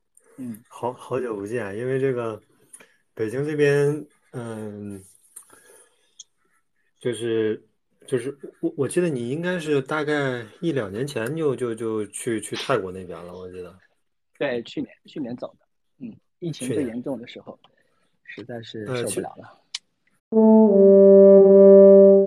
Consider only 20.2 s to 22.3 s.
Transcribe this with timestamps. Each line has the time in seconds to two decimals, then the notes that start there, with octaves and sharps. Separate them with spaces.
20.33 A3
20.69 G3
21.41 G3